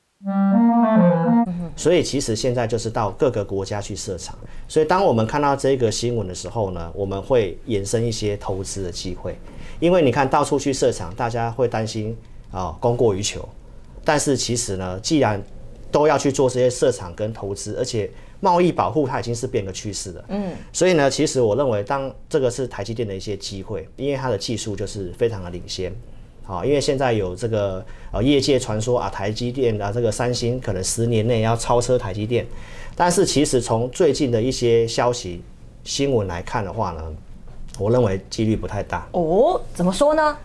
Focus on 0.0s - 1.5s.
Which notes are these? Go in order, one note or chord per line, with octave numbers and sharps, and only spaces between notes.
G3
A#3
A#3
A3
F3
E3
A#3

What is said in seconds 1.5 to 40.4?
所以其实现在就是到各个国家去设厂。所以当我们看到这个新闻的时候呢，我们会衍生一些投资的机会，因为你看到处去设厂，大家会担心啊供过于求，但是其实呢，既然都要去做这些设厂跟投资，而且贸易保护它已经是变个趋势了。嗯，所以呢，其实我认为当这个是台积电的一些机会，因为它的技术就是非常的领先。好，因为现在有这个呃业界传说啊，台积电啊，这个三星可能十年内要超车台积电，但是其实从最近的一些消息新闻来看的话呢，我认为几率不太大。哦，怎么说呢？